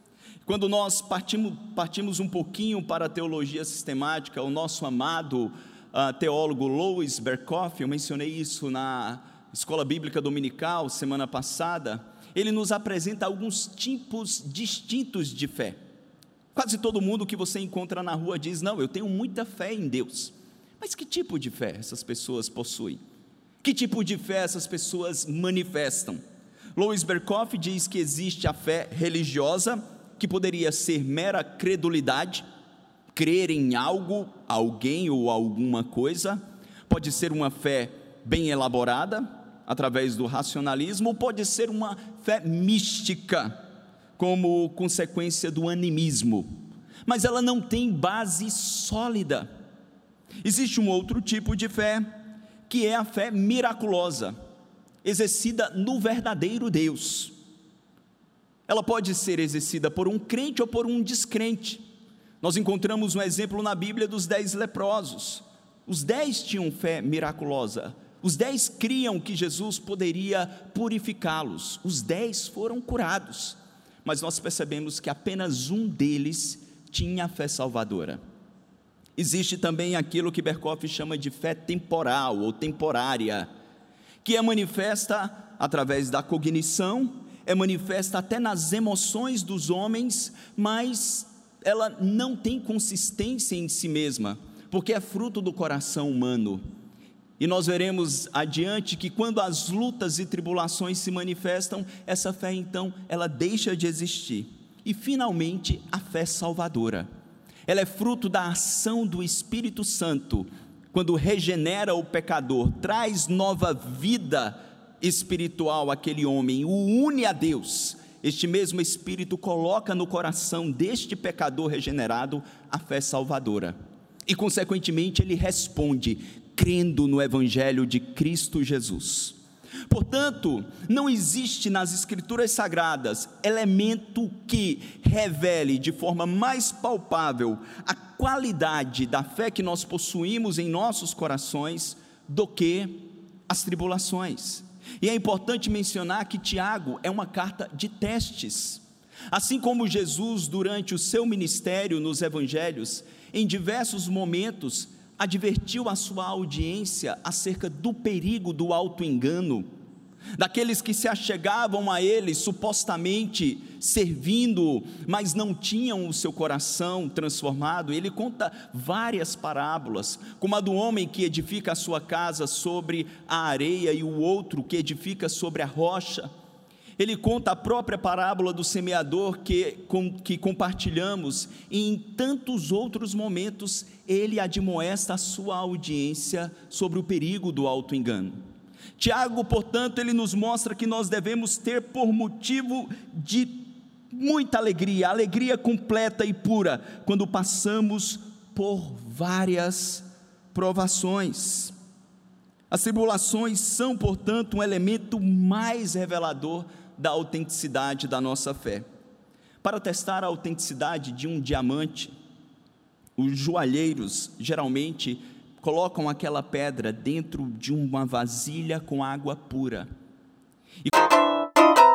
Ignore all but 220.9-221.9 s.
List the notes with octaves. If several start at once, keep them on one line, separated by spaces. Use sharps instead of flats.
D#3 F3 G#3 D#4
E3 D4 C5 E5
D4 E4 F4 D#5
C4 B4 E5 A#5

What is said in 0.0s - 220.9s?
Quando nós partimos, partimos um pouquinho para a teologia sistemática, o nosso amado uh, teólogo Louis Berkhoff, eu mencionei isso na escola bíblica dominical semana passada, ele nos apresenta alguns tipos distintos de fé. Quase todo mundo que você encontra na rua diz: Não, eu tenho muita fé em Deus. Mas que tipo de fé essas pessoas possuem? Que tipo de fé essas pessoas manifestam? Louis Berkhoff diz que existe a fé religiosa, que poderia ser mera credulidade, crer em algo, alguém ou alguma coisa, pode ser uma fé bem elaborada, através do racionalismo, ou pode ser uma fé mística, como consequência do animismo, mas ela não tem base sólida. Existe um outro tipo de fé que é a fé miraculosa, exercida no verdadeiro Deus. Ela pode ser exercida por um crente ou por um descrente. Nós encontramos um exemplo na Bíblia dos dez leprosos. Os dez tinham fé miraculosa. Os dez criam que Jesus poderia purificá-los. Os dez foram curados. Mas nós percebemos que apenas um deles tinha fé salvadora. Existe também aquilo que Berkoff chama de fé temporal ou temporária, que é manifesta através da cognição, é manifesta até nas emoções dos homens, mas ela não tem consistência em si mesma, porque é fruto do coração humano. E nós veremos adiante que quando as lutas e tribulações se manifestam, essa fé então, ela deixa de existir. E finalmente, a fé salvadora ela é fruto da ação do Espírito Santo, quando regenera o pecador, traz nova vida espiritual aquele homem o une a Deus, este mesmo Espírito coloca no coração deste pecador regenerado a fé salvadora. E, consequentemente, ele responde, crendo no Evangelho de Cristo Jesus. Portanto, não existe nas Escrituras Sagradas elemento que revele de forma mais palpável a qualidade da fé que nós possuímos em nossos corações do que as tribulações. E é importante mencionar que Tiago é uma carta de testes. Assim como Jesus, durante o seu ministério nos evangelhos, em diversos momentos advertiu a sua audiência acerca do perigo do auto-engano, daqueles que se achegavam a ele supostamente servindo, mas não tinham o seu coração transformado. Ele conta várias parábolas, como a do homem que edifica a sua casa sobre a areia e o outro que edifica sobre a rocha. Ele conta a própria parábola do semeador que, com, que compartilhamos, e em tantos outros momentos ele admoesta a sua audiência sobre o perigo do auto-engano. Tiago, portanto, ele nos mostra que nós devemos ter por motivo de muita alegria, alegria completa e pura, quando passamos por várias provações. As tribulações são, portanto, um elemento mais revelador da autenticidade da nossa fé. Para testar a autenticidade de um diamante, os joalheiros geralmente colocam aquela pedra dentro de uma vasilha com água pura. E